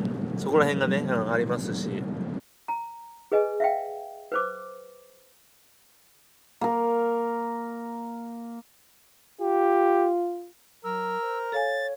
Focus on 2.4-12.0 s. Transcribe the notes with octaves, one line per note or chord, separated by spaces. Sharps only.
A#5
G#4 B4 D#5 G#5
E5 F5 G5
B4 C5 D6
A#3 A#4
F4 G4
F#3 A#4 E6
C5
A4 C#5 F5 G#5 A6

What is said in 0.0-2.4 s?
うん、そこら辺がね、うん、ありますし、